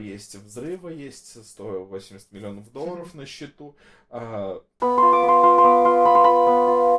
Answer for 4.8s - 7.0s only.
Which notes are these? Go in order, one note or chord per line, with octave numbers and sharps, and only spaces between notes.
B3 B5
F4 C6
D6
B3
C6
F4 C6
C6
B3 D6
F4 C6
B3 B5
C6
F4 B5
B3
F4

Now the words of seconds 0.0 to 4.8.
есть взрывы, есть 180 миллионов долларов на счету, а,